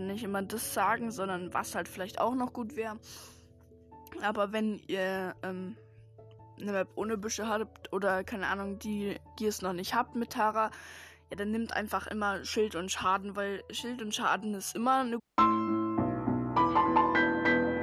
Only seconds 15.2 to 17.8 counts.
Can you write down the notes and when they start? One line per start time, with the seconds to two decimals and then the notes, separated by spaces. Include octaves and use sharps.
15.38 A2 C6 E6
15.67 A2
15.98 B1
16.27 B1
16.56 E2 B5 D6
16.75 A5 C6
16.85 E2
16.96 A5 C6
17.15 E2 G6 B6
17.45 E2 G6 B6